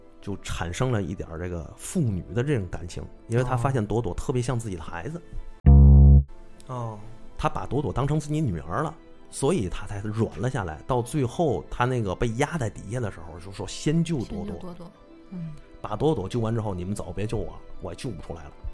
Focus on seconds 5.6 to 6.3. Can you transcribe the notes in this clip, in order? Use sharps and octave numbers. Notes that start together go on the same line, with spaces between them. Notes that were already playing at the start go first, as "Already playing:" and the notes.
C#2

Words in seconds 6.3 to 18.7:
哦，他把朵朵当成自己女儿了，所以他才软了下来。到最后他那个被压在底下的时候，就说先救朵朵，先救多多，嗯。把朵朵救完之后，你们走，别救我，我也救不出来了，